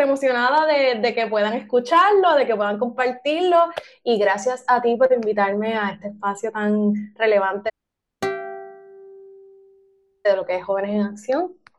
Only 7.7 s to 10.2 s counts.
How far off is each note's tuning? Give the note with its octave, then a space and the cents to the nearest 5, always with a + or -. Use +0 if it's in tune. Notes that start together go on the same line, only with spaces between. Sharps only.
G4 -10 F5 -45